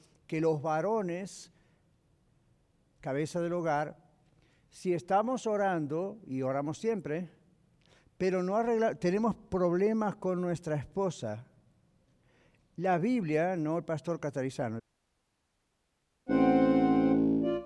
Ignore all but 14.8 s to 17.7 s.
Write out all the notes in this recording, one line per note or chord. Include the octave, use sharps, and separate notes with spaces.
A1 C4 C5 F#5
F4 D5